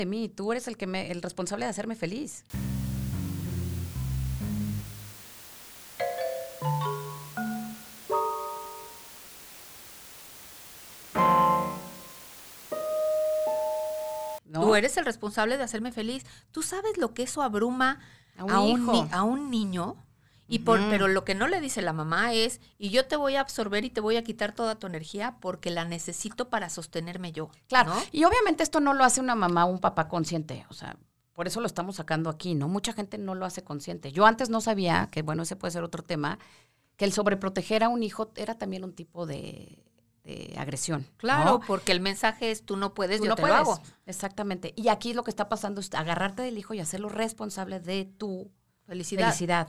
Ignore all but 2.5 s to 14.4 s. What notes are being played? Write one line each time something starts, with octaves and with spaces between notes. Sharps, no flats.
C2 A2
F#1 F#2 E3
F2 B2 F3
C2
G1 G#2 G#3
B4 C#5 D#5 F5
C5 E5
D3 A5
G#4 B5 C#6
A3
G4 A4 D5 A#5 C#6 D#6
D#2 F3 F#3 C6
D#5
A5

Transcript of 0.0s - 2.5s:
de mí, tú eres el que me, el responsable de hacerme feliz,